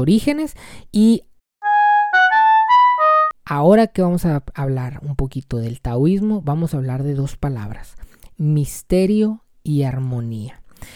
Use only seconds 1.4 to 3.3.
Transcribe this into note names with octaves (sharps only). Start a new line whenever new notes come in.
G#5
F#5
A5
B5
D#5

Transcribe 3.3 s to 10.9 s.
Ahora que vamos a hablar un poquito del taoísmo, vamos a hablar de dos palabras, misterio y armonía.